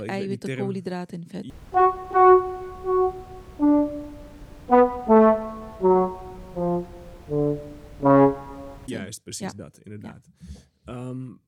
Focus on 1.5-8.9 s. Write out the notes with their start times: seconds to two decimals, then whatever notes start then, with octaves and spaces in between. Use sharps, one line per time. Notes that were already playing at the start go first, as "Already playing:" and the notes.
1.75 F#4
2.13 F#4
2.86 F#4
3.60 D4
4.70 B3
5.08 A3
5.82 F#3
6.55 F3
7.30 D3
8.03 C#3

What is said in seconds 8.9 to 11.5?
Juist, precies Ja. dat, inderdaad.